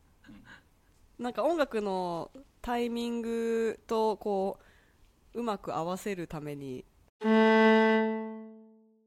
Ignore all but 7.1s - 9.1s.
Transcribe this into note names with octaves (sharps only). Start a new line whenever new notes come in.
A3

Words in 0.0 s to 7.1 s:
うん。なんか音楽のタイミングとこううまく合わせるために